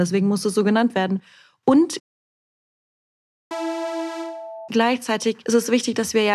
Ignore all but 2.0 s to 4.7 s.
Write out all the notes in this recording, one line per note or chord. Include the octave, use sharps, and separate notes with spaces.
E4 E5 A5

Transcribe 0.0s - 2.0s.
Deswegen muss es so genannt werden. Und